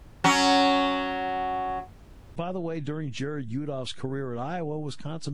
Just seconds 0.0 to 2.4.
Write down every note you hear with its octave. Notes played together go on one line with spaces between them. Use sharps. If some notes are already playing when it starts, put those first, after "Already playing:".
F#3 C#4